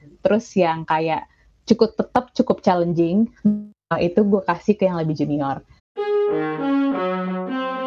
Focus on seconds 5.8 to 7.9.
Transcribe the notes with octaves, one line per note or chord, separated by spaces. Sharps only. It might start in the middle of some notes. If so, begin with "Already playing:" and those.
G#4
D#3
C#4
F#3
C4